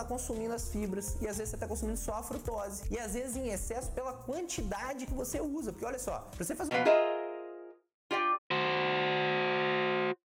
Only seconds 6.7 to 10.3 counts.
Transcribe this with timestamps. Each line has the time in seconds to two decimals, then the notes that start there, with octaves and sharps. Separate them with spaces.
6.71 B2 F3 A#3 B3 B4 F5
6.85 F4 G#4 A#4 C5 D#5 E5
8.11 F4 G4 D5 G5
8.51 F#4 C5